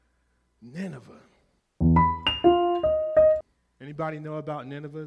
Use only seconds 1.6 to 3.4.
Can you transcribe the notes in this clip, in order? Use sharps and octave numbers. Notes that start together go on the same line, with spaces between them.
E2
B5
F7
F4
D#5
D#5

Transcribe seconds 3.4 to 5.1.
Anybody know about Nineveh?